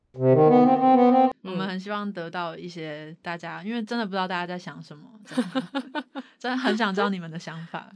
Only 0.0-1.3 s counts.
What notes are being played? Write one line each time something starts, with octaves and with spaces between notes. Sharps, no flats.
C3
D#3
B3
C4
C4
B3
C4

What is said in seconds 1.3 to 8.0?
我们很希望得到一些大家，因为真的不知道大家在想什么，真的很想知道你们的想法。